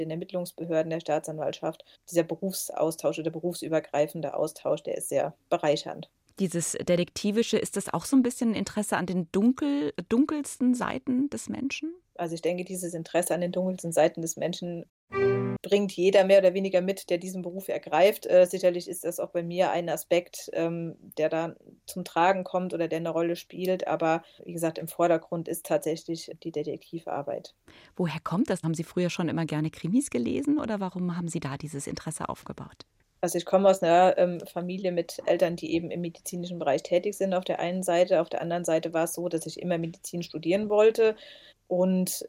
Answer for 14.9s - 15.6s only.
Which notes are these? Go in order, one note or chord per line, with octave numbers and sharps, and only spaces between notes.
B2 G3 G4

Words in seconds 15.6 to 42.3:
bringt jeder mehr oder weniger mit, der diesen Beruf ergreift. Äh, sicherlich ist das auch bei mir ein Aspekt, ähm, der da zum Tragen kommt oder der eine Rolle spielt. Aber wie gesagt, im Vordergrund ist tatsächlich die Detektivarbeit. Woher kommt das? Haben Sie früher schon immer gerne Krimis gelesen oder warum haben Sie da dieses Interesse aufgebaut? Also ich komme aus einer ähm, Familie mit Eltern, die eben im medizinischen Bereich tätig sind auf der einen Seite. Auf der anderen Seite war es so, dass ich immer Medizin studieren wollte. Und